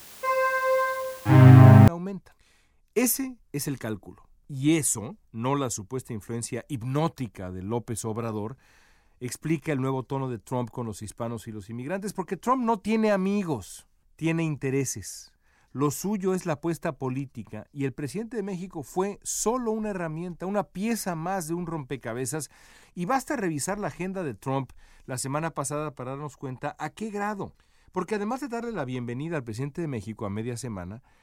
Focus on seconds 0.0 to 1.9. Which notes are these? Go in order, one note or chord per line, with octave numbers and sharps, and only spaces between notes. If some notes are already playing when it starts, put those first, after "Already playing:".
C5
G#2 C3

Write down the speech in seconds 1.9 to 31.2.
aumentan. Ese es el cálculo. Y eso, no la supuesta influencia hipnótica de López Obrador, explica el nuevo tono de Trump con los hispanos y los inmigrantes, porque Trump no tiene amigos, tiene intereses. Lo suyo es la apuesta política y el presidente de México fue solo una herramienta, una pieza más de un rompecabezas y basta revisar la agenda de Trump la semana pasada para darnos cuenta a qué grado. Porque además de darle la bienvenida al presidente de México a media semana,